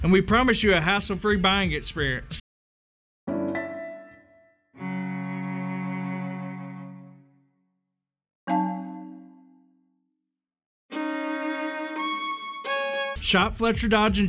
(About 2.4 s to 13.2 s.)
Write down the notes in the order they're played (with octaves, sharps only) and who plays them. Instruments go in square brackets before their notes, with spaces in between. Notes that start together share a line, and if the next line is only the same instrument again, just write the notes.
[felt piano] G1 C#4 D4 E4
E5 A6 B6
[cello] C#3 F#3
[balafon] F#3 C4 D#4 F5 A5
[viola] C#4 D#4
C#6
C#5 G#5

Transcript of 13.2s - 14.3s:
Shop Fletcher Dodge in